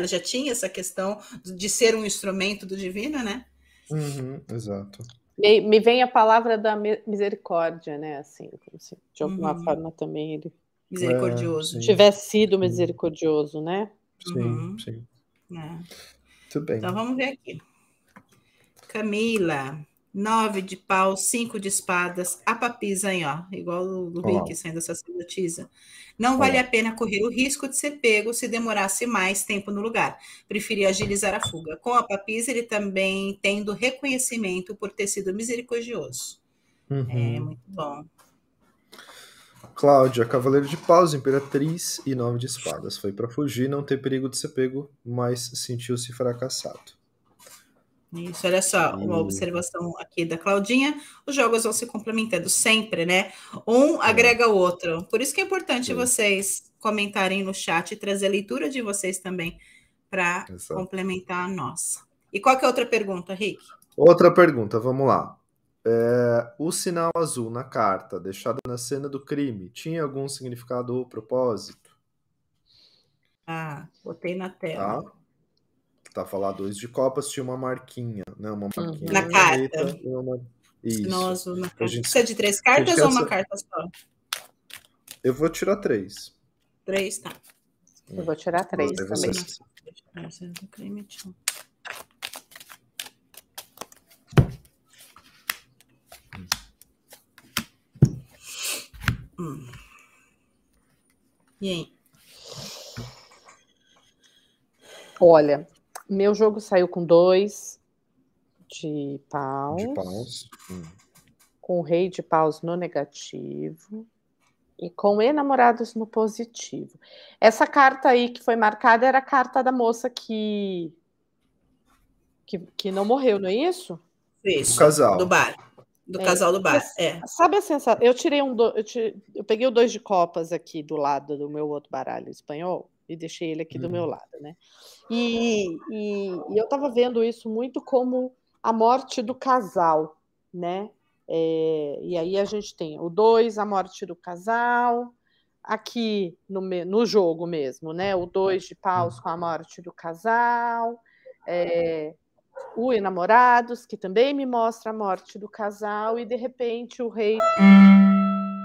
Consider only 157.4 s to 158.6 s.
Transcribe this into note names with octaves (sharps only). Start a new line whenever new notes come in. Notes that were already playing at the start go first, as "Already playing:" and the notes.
Already playing: E5
G3